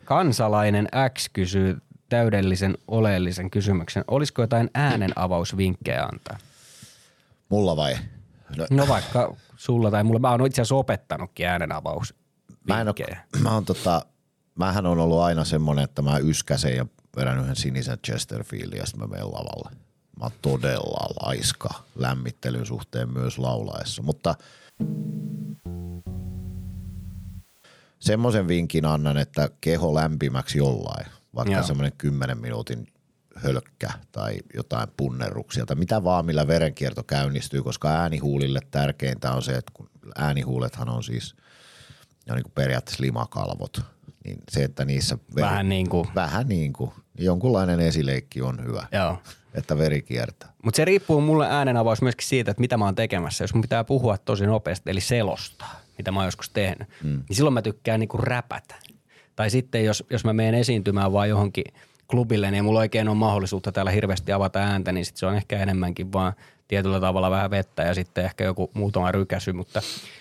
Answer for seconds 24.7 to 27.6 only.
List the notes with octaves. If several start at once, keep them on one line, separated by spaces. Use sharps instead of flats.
C3 D#3 G#3 A3
F2
E1 F#2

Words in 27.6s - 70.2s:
semmoisen vinkin annan, että keho lämpimäksi jollain. Vaikka Joo. semmoinen 10 minuutin hölkkä tai jotain punnerruksia tai mitä vaan, millä verenkierto käynnistyy, koska äänihuulille tärkeintä on se, että kun äänihuulethan on siis ne on niin kuin periaatteessa limakalvot, niin se, että niissä veri, Vähän niin kuin, vähän niin kuin, jonkunlainen esileikki on hyvä, joo. että veri kiertää. Mutta se riippuu mulle äänenavaus myöskin siitä, että mitä mä oon tekemässä. Jos mun pitää puhua tosi nopeasti, eli selostaa, mitä mä oon joskus tehnyt, mm. niin silloin mä tykkään niinku räpätä. Tai sitten jos, jos mä menen esiintymään vaan johonkin klubille, niin ei mulla oikein ole mahdollisuutta täällä hirveästi avata ääntä, niin sit se on ehkä enemmänkin vaan tietyllä tavalla vähän vettä ja sitten ehkä joku muutama rykäsy, mutta